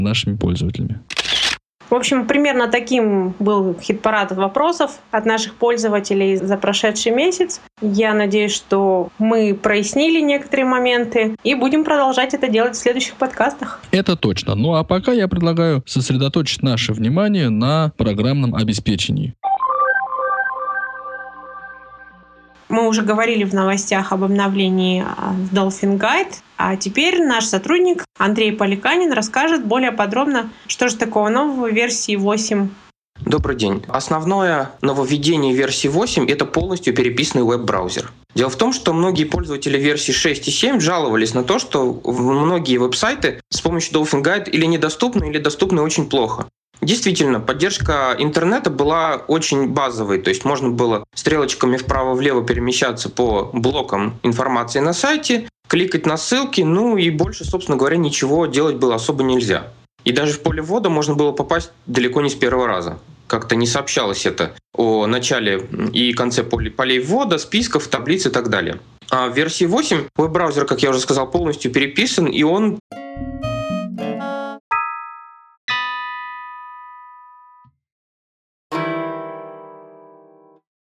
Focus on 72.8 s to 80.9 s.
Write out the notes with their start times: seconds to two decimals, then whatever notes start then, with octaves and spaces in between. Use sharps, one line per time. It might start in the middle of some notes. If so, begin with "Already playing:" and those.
72.92 C#4 F5
73.16 D#1 C4
73.43 G#1 A#2 B3 D#5
73.70 F#3 G3 A#3
73.98 D3 A3 C#5 F5
74.19 C#4
74.71 A#5 D#6 E6 G#6 B6 D#7
75.68 B5 D#6 A6 B6
78.72 D#3 E3 G3 E4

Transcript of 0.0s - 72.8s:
нашими пользователями. В общем, примерно таким был хит-парад вопросов от наших пользователей за прошедший месяц. Я надеюсь, что мы прояснили некоторые моменты и будем продолжать это делать в следующих подкастах. Это точно. Ну а пока я предлагаю сосредоточить наше внимание на программном обеспечении. Мы уже говорили в новостях об обновлении а, Dolphin Guide, а теперь наш сотрудник Андрей Поликанин расскажет более подробно, что же такого нового в версии 8 Добрый день. Основное нововведение версии 8– это полностью переписанный веб-браузер. Дело в том, что многие пользователи версии 6 и 7 жаловались на то, что многие веб-сайты с помощью Dolphin Guide или недоступны, или доступны очень плохо. Действительно, поддержка интернета была очень базовой, то есть можно было стрелочками вправо-влево перемещаться по блокам информации на сайте, кликать на ссылки, ну и больше, собственно говоря, ничего делать было особо нельзя. И даже в поле ввода можно было попасть далеко не с первого раза. Как-то не сообщалось это о начале и конце полей ввода, списков, таблиц и так далее. А в версии 8 веб-браузер, как я уже сказал, полностью переписан, и он